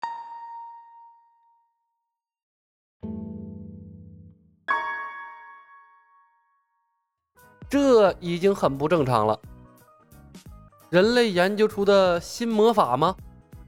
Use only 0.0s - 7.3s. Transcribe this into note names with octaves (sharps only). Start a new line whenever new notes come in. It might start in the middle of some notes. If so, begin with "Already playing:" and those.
A#5
E2 G2 A3
A#5 C#6 G#6